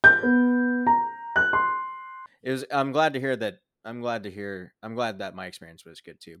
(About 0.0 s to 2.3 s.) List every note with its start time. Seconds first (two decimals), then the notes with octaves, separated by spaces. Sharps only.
0.04 G6
0.23 B3
0.87 A#5
1.36 F#6
1.53 C6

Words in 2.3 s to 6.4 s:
it was. I'm glad to hear that. I'm glad to hear. I'm glad that my experience was good too.